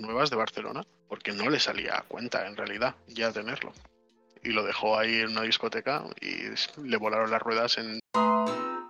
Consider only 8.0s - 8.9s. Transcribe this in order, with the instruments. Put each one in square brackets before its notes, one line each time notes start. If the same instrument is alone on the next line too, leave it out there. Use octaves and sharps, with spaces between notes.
[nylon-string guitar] A3 E5 G#5 [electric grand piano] B4 A#5 D#6 [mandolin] C6
[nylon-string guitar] C4 F4 G#4 [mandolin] D#4 E6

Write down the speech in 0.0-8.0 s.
nuevas de Barcelona, porque no le salía a cuenta en realidad ya tenerlo. y lo dejó ahí en una discoteca y le volaron las ruedas en